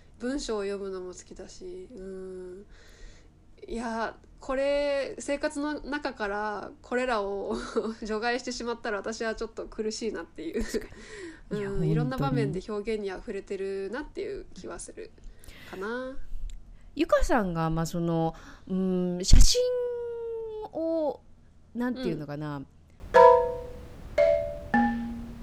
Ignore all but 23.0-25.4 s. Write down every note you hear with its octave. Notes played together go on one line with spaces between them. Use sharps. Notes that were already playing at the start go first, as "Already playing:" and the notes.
B4 C5 E5 A#5 B5
D5 E5
A#3